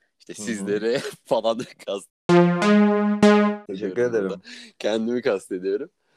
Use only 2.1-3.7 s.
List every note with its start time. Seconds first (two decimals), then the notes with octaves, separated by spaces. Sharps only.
2.29 F3
2.62 G#3
3.23 G#3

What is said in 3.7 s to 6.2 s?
Teşekkür ederim. burada. Kendimi kastediyorum.